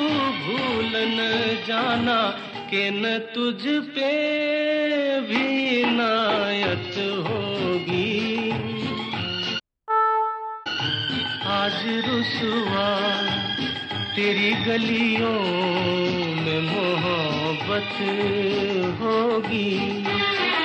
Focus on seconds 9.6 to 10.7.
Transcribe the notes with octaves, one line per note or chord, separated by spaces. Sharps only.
A4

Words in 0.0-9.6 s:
भूल न जाना कि न तुझ पे भी नायत होगी।